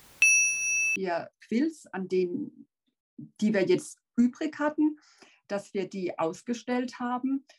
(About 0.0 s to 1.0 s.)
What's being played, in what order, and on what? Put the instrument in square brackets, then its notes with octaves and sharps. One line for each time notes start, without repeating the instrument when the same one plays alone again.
[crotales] E7